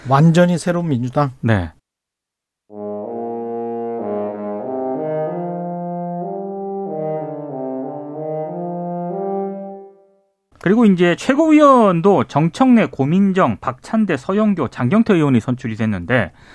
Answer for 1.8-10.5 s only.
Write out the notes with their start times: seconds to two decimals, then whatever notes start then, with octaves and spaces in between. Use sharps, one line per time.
2.71 G#2
3.04 A#2
3.99 G#2
4.31 G#2
4.63 C3
4.95 D#3
5.27 F3
6.22 G3
6.87 D#3
7.18 D3
7.50 C3
7.83 D3
8.15 D#3
8.46 F3
9.10 G3